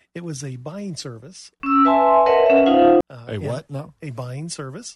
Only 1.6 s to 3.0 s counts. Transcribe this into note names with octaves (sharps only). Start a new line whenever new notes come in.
C#4 E6
B4 E5 G#5 A5 C6
A#4 B4 C#5 D#5 E5 F#5
C#4 E5
D#4 F4 C5 F5 F#5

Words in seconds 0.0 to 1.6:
It was a buying service.